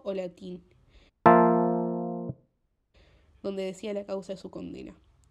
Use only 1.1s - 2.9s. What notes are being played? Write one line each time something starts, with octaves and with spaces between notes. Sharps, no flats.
F3 A#3 F4 C5 E5 A5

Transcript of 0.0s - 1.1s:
o latín,